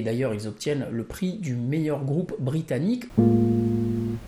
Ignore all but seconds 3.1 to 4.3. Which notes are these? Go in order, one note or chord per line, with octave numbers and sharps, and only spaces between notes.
A2 G#3 A#3 F4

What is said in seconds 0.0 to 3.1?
d'ailleurs ils obtiennent le prix du meilleur groupe britannique